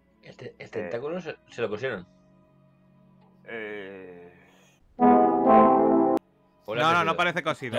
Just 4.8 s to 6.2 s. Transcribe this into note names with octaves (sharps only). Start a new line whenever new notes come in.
C3 E3 G#3 B3
A3 C4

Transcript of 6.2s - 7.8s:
¿O le ha No, no, no parece cosido.